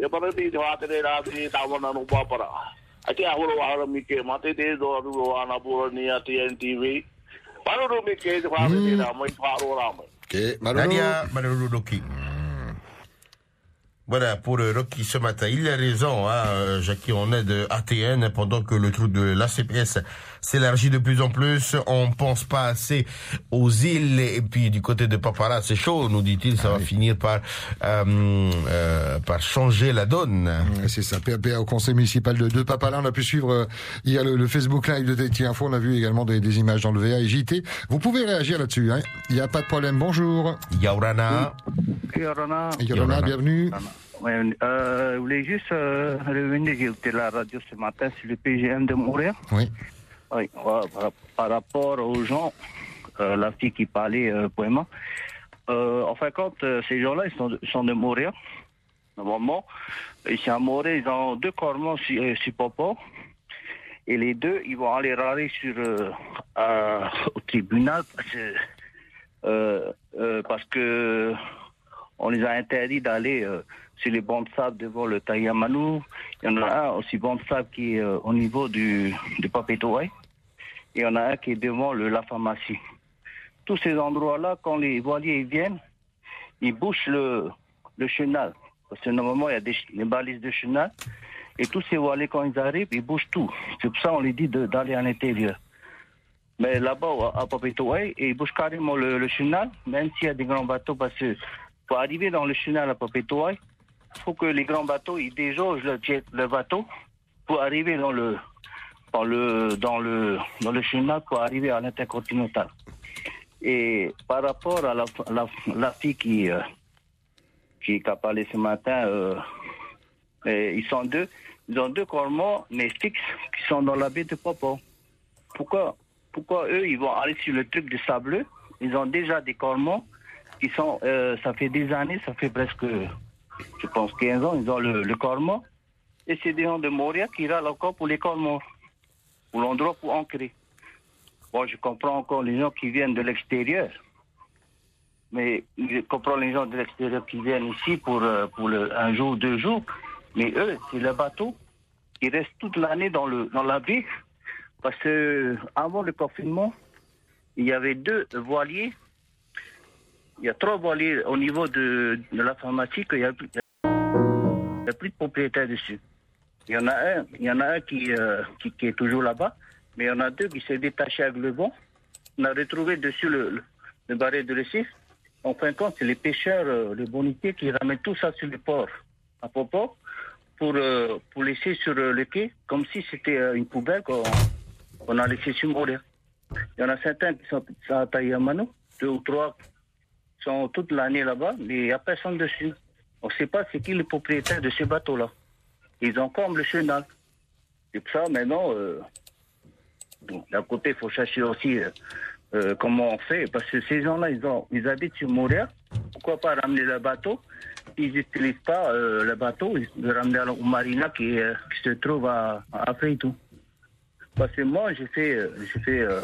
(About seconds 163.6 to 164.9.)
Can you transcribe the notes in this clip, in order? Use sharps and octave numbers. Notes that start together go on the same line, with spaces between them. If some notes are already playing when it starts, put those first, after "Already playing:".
A#1 D#4
A#2 F#3 B3
F#1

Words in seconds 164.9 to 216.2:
a plus de propriétaires dessus. Il y en a un, il y en a un qui, euh, qui, qui est toujours là-bas, mais il y en a deux qui s'est détaché avec le vent. On a retrouvé dessus le, le, le baril de récif. En fin de compte, c'est les pêcheurs, euh, les bonitiers qui ramènent tout ça sur le port à Popo pour, euh, pour laisser sur euh, le quai, comme si c'était euh, une poubelle qu'on qu'on a laissé sur Montréal. Il y en a certains qui sont à Taïamano, deux ou trois toute l'année là-bas, mais il n'y a personne dessus. On ne sait pas c'est qui le propriétaire de ces bateaux-là. Ils ont comme le chenal. Et pour ça, maintenant, euh, d'un côté, il faut chercher aussi euh, euh, comment on fait, parce que ces gens-là, ils, ont, ils habitent sur Montréal. Pourquoi pas ramener le bateau? Ils n'utilisent pas le bateau, ils le la- au marina qui, se trouve à, à Afreitou. Parce que moi, j'ai fait, je